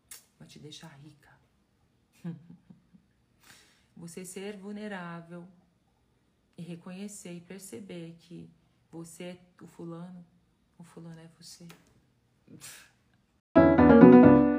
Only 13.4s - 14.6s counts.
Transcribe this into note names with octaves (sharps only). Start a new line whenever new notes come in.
E2 D3 C#4 E4
E2 B3 D4
A#3 C#4
C#3 F#3 B3
B3
C#2 B3 D4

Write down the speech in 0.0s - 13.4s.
vai te deixar rica. você ser vulnerável e reconhecer e perceber que você é o fulano, o fulano é você.